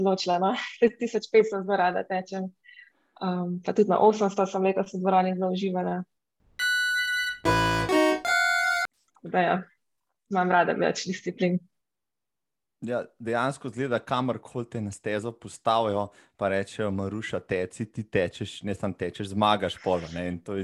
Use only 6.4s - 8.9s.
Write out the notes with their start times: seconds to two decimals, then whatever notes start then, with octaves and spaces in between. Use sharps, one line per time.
6.59 F#6 B6
7.44 A1 E4 B4
7.89 D#4 F#4
8.25 F5 F#5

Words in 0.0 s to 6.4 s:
odločila. No? 1500 zelo rada tečem, um, pa tudi na 800 sem letos v dvorani zelo uživala.